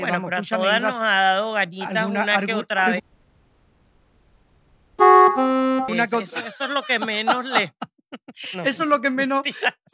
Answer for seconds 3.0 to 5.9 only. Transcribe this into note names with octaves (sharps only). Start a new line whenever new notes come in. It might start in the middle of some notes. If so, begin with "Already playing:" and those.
F#4 G#4
C4